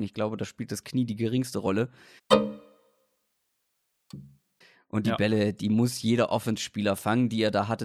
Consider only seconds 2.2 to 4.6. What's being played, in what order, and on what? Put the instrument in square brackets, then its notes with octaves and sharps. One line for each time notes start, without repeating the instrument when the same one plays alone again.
[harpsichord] D4 D#4 A#4 C5 D#5 B5